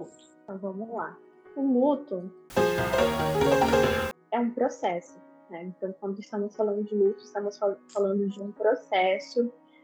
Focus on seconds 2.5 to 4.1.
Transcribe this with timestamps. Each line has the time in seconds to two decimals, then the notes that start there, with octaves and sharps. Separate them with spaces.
2.56 F3 G#4 C5
2.78 C2
2.93 C5
2.98 D#2 A#4 C#5
3.19 D#3
3.35 G#4
3.41 C#3 A#4 C#5
3.51 G#4 C5
3.61 D#2 G5 A#5
3.68 A#4
3.73 G#4 C5
3.83 F1